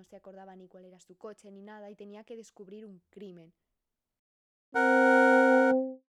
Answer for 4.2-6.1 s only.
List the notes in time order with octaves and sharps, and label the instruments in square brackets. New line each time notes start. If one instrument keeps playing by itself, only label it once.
[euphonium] C4 [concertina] A#4 F#5